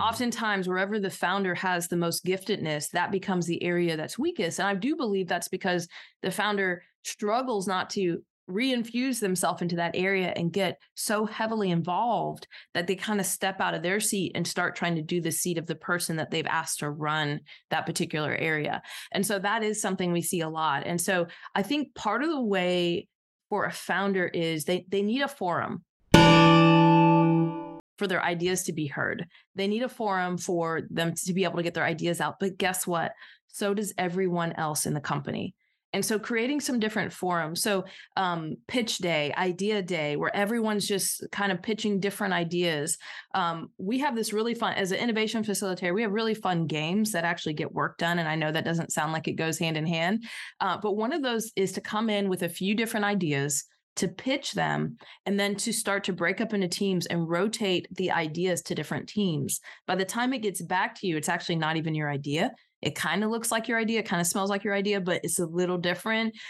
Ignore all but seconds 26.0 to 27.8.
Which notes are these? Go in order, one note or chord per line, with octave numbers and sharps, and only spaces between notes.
E3 D4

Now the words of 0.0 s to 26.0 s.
oftentimes wherever the founder has the most giftedness, that becomes the area that's weakest. And I do believe that's because the founder struggles not to reinfuse themselves into that area and get so heavily involved that they kind of step out of their seat and start trying to do the seat of the person that they've asked to run that particular area. And so that is something we see a lot. And so I think part of the way for a founder is they they need a forum